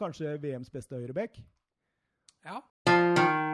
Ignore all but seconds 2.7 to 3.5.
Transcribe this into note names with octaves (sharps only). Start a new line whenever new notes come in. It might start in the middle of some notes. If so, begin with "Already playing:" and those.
F3
D#3